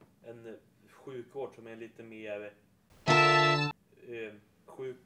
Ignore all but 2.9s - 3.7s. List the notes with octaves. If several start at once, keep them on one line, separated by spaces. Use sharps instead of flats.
D3 F4 A#4 E5 A5 E6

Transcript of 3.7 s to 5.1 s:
eh, sjuk.